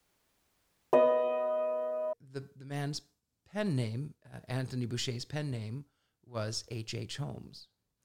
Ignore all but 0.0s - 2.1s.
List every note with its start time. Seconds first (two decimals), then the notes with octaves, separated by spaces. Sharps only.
0.93 B3 D#5